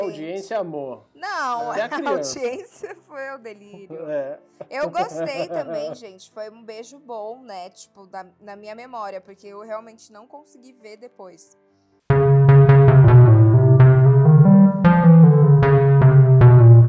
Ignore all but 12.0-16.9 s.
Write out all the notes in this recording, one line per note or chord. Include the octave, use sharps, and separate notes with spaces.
C#3
C#3
C#3
C3
A#2
B2
A2
C3
C3
C#3
D#3
G3
F3
E3
D3
C#3
C#3
C3
B2
A#2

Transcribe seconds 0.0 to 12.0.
a audiência amou. Não, É a a audiência foi o delírio. É. Eu gostei também, gente. Foi um beijo bom, né? Tipo, da, na minha memória, porque eu realmente não consegui ver depois.